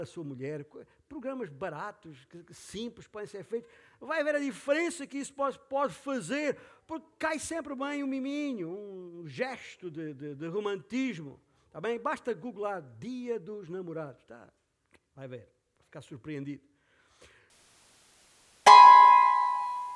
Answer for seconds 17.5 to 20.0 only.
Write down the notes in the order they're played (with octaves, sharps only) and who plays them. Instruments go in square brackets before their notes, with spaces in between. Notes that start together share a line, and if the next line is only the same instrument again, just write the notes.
[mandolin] G#5 B5 C6